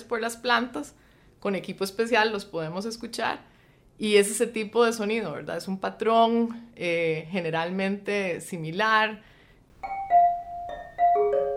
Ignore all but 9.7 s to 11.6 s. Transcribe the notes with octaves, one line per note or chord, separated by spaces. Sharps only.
G5
F5
E5
F5
G#4
C#5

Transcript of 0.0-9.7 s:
por las plantas, con equipo especial los podemos escuchar. Y es ese tipo de sonido, ¿verdad? Es un patrón eh, generalmente similar,